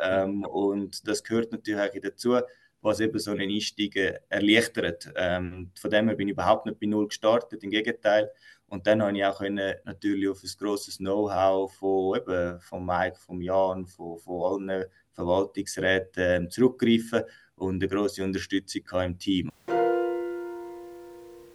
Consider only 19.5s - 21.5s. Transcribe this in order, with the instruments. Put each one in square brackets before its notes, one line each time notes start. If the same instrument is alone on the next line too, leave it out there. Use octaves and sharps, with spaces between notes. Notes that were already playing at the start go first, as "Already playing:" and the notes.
[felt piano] F4 A#4 B4 F5 F6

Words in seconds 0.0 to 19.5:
Ähm, und das gehört natürlich auch dazu was eben so einen Einstieg erleichtert. Ähm, von dem her bin ich überhaupt nicht bei Null gestartet, im Gegenteil. Und dann habe ich auch können, natürlich auf ein grosses Know-how von, von Mike, von Jan, von, von allen Verwaltungsräten äh, zurückgreifen und eine grosse Unterstützung im Team.